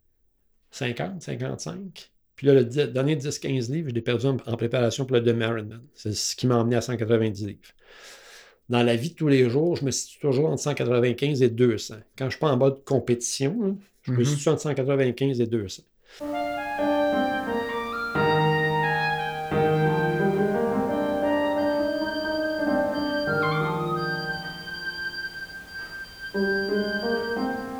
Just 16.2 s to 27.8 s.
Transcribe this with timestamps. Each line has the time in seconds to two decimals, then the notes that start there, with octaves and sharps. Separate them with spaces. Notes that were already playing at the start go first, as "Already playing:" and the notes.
Already playing: D4
16.32 F5
16.56 G#5
16.78 D4 G5
17.12 C4
17.46 A#3 A#5
17.69 D6
17.93 F6
18.15 D#3 A#5
18.38 A#5
18.61 A#5
18.83 G#5
19.18 G5
19.51 D#3
19.85 F3
20.19 G3
20.37 G#3
20.54 A#3
20.71 C4
20.88 D4 G5
21.22 D4 A#5
21.56 D4 G6
21.79 D#4
22.02 D#4
22.24 D#4
22.58 D4
22.67 C4
22.75 D4
22.93 D4 G6
23.27 D#3 F6
23.42 C6
23.52 D6
23.61 F3 D#6
23.96 G6
24.29 G6
25.66 G6
26.00 G6
26.34 G3 G6
26.68 G#3
27.03 A#3
27.36 C4